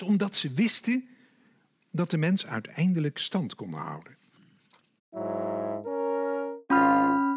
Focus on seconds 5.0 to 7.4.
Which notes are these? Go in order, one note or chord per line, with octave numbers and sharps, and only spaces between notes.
G#2 F#3 E4
C#4 A#4
G#1 C#4 F4 B5 F6